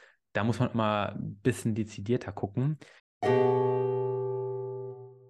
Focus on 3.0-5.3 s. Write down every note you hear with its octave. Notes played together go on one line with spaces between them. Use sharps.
B2 G4 G#4 D#5 F#5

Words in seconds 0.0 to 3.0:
Da muss man immer ein bisschen dezidierter gucken.